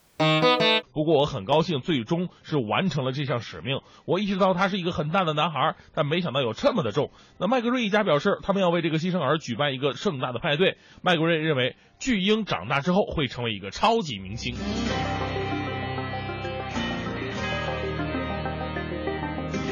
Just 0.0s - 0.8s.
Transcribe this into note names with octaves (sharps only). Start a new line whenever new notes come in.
D#3
B3
A3